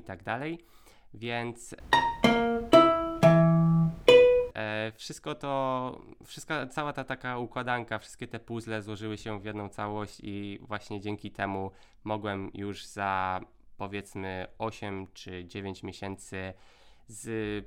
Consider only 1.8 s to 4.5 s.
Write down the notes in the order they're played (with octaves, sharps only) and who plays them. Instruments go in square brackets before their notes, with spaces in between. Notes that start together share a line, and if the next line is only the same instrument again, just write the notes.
[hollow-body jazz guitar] A#5
A#3
E4
E3
B4